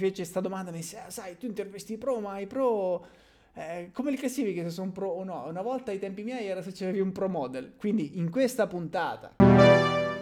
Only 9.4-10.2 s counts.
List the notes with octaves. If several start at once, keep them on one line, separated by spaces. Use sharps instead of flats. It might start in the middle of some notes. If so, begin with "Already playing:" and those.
Already playing: E2 B2 G3
D5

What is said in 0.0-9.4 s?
fece questa domanda, mi disse, ah, sai, tu intervisti pro, ma i pro, eh, come li classifichi se sono pro o no? Una volta ai tempi miei era se c'avevi un pro model, quindi in questa puntata,